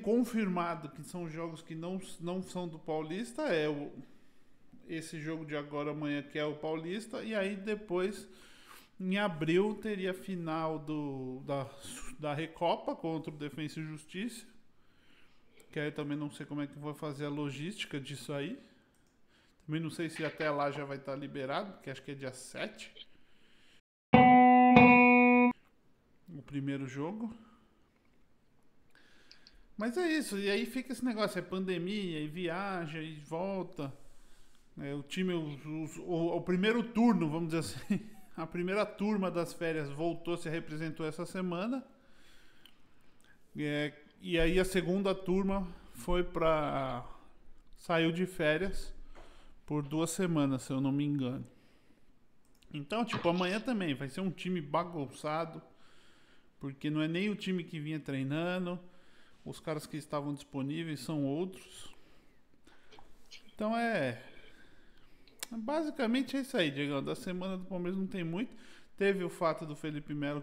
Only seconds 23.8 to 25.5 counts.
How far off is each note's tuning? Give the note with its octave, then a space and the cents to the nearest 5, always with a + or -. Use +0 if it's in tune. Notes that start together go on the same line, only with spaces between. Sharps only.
B3 +20
B3 -10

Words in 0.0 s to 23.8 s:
confirmado que são jogos que não, não são do Paulista é o, esse jogo de agora amanhã que é o Paulista. E aí depois. Em abril teria a final do, da, da Recopa contra o Defensa e Justiça que aí também não sei como é que vou fazer a logística disso aí. Também não sei se até lá já vai estar liberado, porque acho que é dia 7.